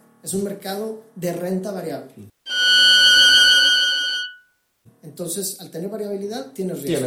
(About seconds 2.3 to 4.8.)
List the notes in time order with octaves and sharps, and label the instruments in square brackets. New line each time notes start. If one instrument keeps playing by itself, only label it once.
[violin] F#6 G6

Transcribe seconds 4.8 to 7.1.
Entonces, al tener variabilidad, tienes riesgo.